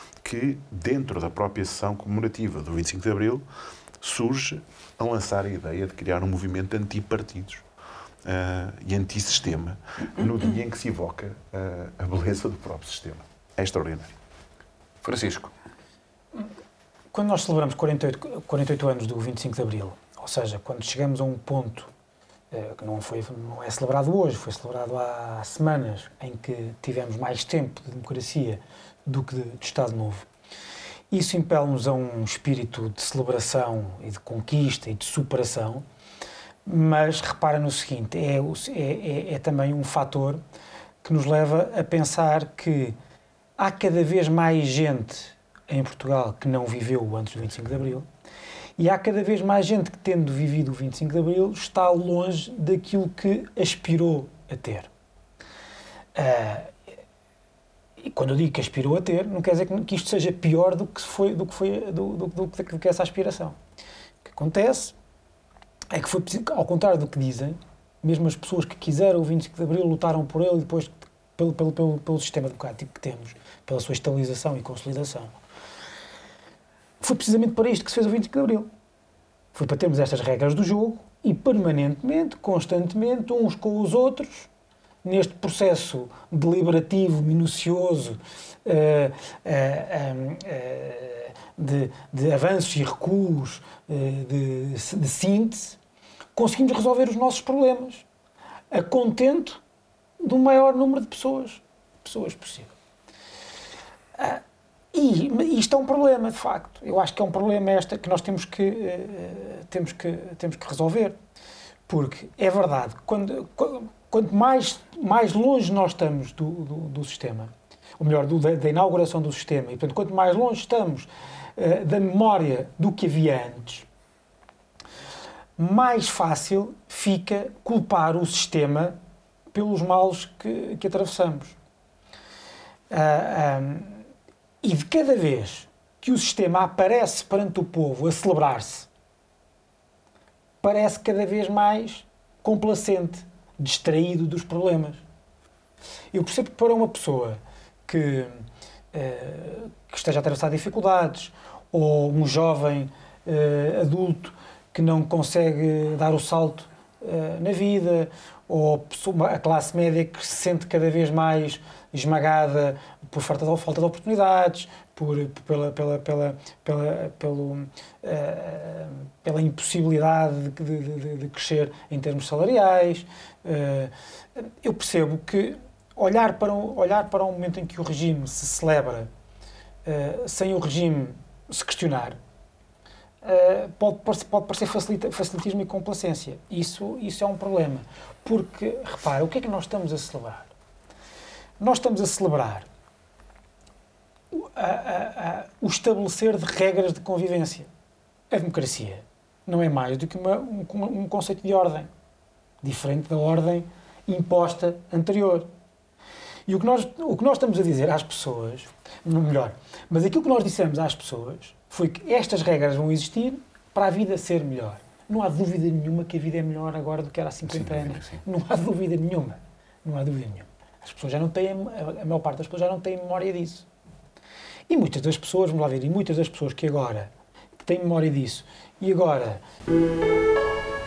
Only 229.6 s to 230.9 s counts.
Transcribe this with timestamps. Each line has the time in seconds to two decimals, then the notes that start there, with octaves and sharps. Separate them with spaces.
229.68 E3
230.02 A4
230.36 C#5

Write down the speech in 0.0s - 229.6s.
que, dentro da própria sessão comemorativa do 25 de Abril, surge a lançar a ideia de criar um movimento anti-partidos uh, e anti-sistema, no dia em que se evoca uh, a beleza do próprio sistema. É extraordinário. Francisco quando nós celebramos 48, 48 anos do 25 de Abril, ou seja, quando chegamos a um ponto eh, que não, foi, não é celebrado hoje, foi celebrado há semanas, em que tivemos mais tempo de democracia do que de, de Estado Novo, isso impele-nos a um espírito de celebração e de conquista e de superação, mas repara no seguinte: é, é, é, é também um fator que nos leva a pensar que há cada vez mais gente em Portugal que não viveu antes do 25 de Abril e há cada vez mais gente que, tendo vivido o 25 de Abril, está longe daquilo que aspirou a ter. Uh, e quando eu digo que aspirou a ter, não quer dizer que, isto seja pior do que foi, do que, foi do, do, do, do que essa aspiração. O que acontece é que foi ao contrário do que dizem, mesmo as pessoas que quiseram o 25 de Abril lutaram por ele e depois pelo, pelo, pelo, pelo sistema democrático que temos, pela sua estabilização e consolidação foi precisamente para isto que se fez o 25 de Abril. Foi para termos estas regras do jogo e permanentemente, constantemente, uns com os outros, neste processo deliberativo, minucioso, uh, uh, de, de, avanços e recuos, de, de síntese, conseguimos resolver os nossos problemas a contento do maior número de pessoas, pessoas possível. E isto é um problema, de facto. Eu acho que é um problema esta que nós temos que, uh, temos que, temos que resolver. Porque é verdade, quando, quanto mais, mais longe nós estamos do, do, do sistema, ou melhor, do, da, da, inauguração do sistema, e portanto, quanto mais longe estamos uh, da memória do que havia antes, mais fácil fica culpar o sistema pelos males que, que atravessamos. Uh, ah, um, e de cada vez que o sistema aparece perante o povo a celebrar-se, parece cada vez mais complacente, distraído dos problemas. Eu percebo que para uma pessoa que, uh, que esteja a atravessar dificuldades, ou um jovem uh, adulto que não consegue dar o salto uh, na vida, ou a classe média que se sente cada vez mais esmagada por falta falta de oportunidades, por, pela, pela, pela, pela, pelo, uh, pela impossibilidade de, de, de, crescer em termos salariais. Uh, eu percebo que olhar para, um, olhar para um momento em que o regime se celebra uh, sem o regime se questionar pode, pode parecer facilita, facilitismo e complacência. Isso, isso é um problema. Porque, repara, o que é que nós estamos a celebrar? Nós estamos a celebrar a, a, o estabelecer de regras de convivência. A democracia não é mais do que uma, um, um conceito de ordem, diferente da ordem imposta anterior. E o que, nós, o que nós estamos a dizer às pessoas, melhor, mas aquilo que nós dissemos às pessoas foi que estas regras vão existir para a vida ser melhor. Não há dúvida nenhuma que a vida é melhor agora do que era há 50 anos. Não há dúvida nenhuma. Não há dúvida nenhuma. As pessoas já não têm, a maior parte das pessoas já não têm memória disso. E muitas das pessoas, vamos lá ver, e muitas das pessoas que agora têm memória disso e agora